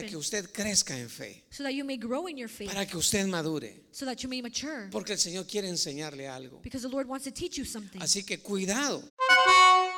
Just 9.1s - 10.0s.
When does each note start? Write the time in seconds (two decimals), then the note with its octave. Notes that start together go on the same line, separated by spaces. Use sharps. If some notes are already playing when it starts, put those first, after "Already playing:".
9.20 C5
9.29 F#5
9.37 C5
9.46 F#4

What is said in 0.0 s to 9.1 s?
happen que usted crezca en fe, so that you may grow in your faith, para que usted madure, so that you may mature. porque el Señor quiere enseñarle algo. Because the Lord wants to teach you something. Así que cuidado.